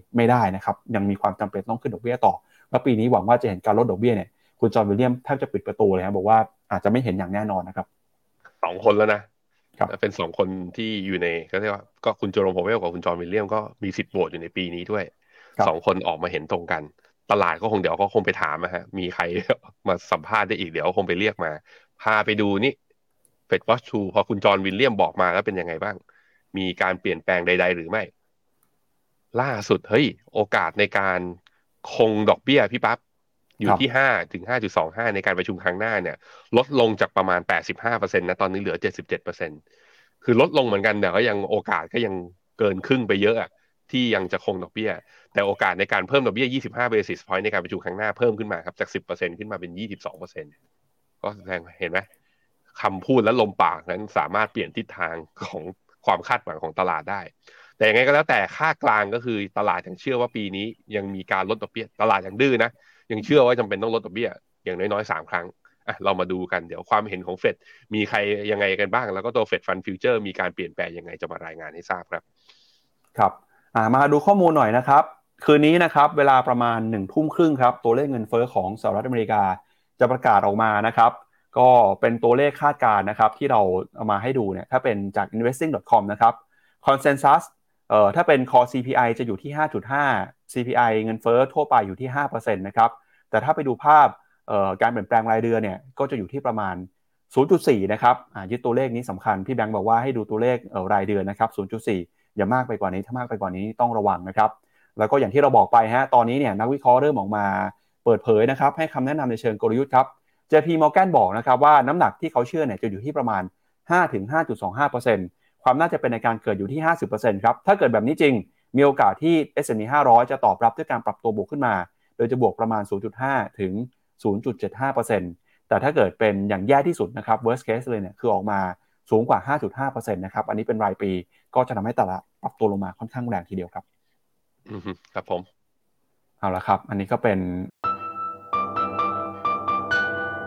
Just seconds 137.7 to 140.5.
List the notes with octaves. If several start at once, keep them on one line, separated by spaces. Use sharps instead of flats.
E6
D6
E6
D6
D6
D6
F#6